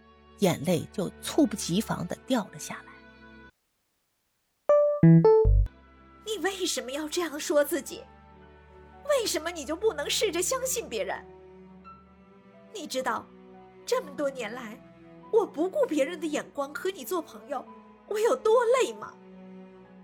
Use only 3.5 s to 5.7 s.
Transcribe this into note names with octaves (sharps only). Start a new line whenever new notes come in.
D5
E3
A4
G1